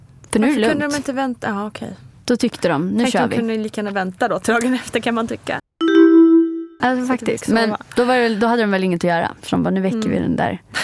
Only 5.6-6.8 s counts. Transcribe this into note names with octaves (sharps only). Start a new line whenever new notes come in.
E4
G4
E4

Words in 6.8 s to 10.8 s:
Alltså, faktiskt. fick Men då, var det, då hade de väl inget att göra. Så de bara, nu väcker vi den där